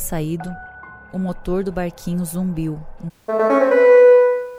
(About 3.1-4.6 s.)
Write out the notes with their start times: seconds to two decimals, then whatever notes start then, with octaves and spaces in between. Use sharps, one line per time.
3.29 A3
3.39 A3
3.50 C#4
3.60 C4
3.71 B4